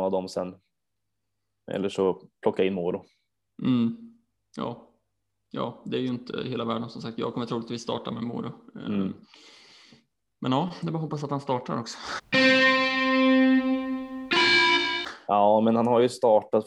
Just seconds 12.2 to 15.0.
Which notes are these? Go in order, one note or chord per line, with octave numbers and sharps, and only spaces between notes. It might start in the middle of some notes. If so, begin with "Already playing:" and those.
C4
F4 B5